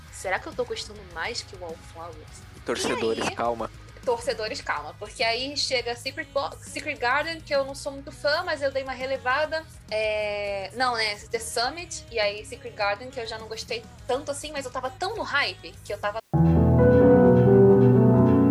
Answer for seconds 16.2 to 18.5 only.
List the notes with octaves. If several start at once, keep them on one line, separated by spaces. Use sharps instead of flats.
E2
B2 A3
F#2 B4
C#3 F#3 B3
B2
G3 B3
B2
F#3 A3
F#2